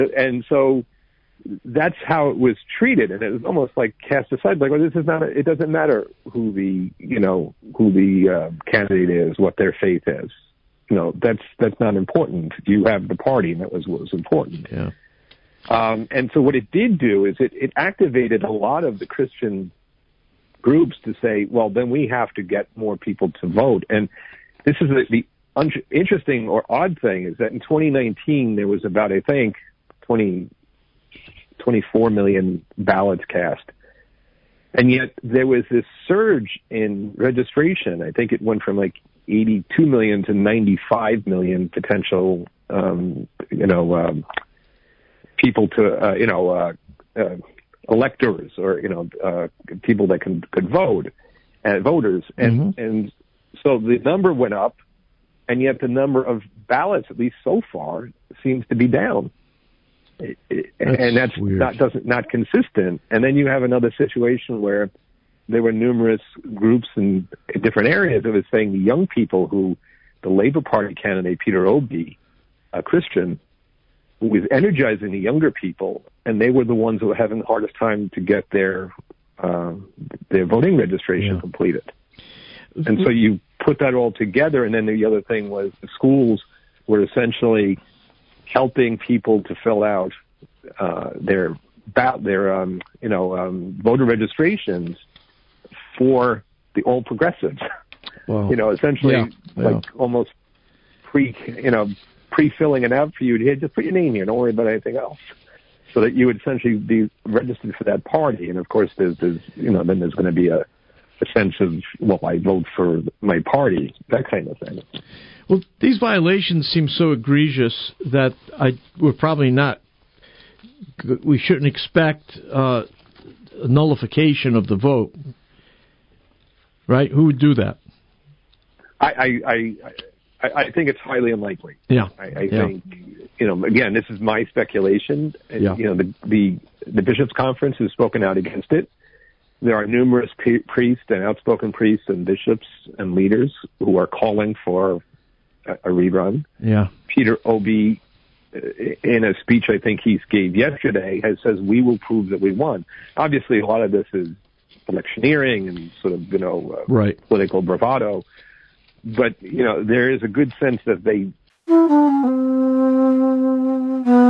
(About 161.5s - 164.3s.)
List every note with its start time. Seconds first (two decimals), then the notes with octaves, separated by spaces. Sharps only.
161.68 E4
161.87 D4
162.07 C#4
162.23 B3
162.26 C4
164.04 B3